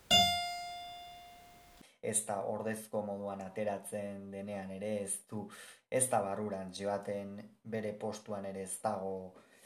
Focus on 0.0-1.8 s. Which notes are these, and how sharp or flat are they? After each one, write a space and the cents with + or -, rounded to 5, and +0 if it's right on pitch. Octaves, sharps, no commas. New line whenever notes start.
F5 +10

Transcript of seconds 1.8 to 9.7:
ez da ordezko moduan ateratzen denean ere, ez du, ez da barruran joaten bere postuan ere ez dago.